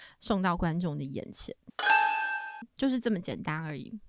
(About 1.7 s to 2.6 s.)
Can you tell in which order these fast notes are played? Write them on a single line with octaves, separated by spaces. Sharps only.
F#6 G#5 G6 A5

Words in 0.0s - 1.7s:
送到观众的眼前，